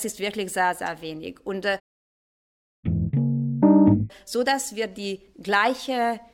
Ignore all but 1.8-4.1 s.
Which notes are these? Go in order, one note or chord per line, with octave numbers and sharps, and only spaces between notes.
F#1 E2 G#2
C#3 A#3
G3 D4 D#4
A1 G#2 A#3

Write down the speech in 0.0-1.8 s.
ist wirklich sehr, sehr wenig. Und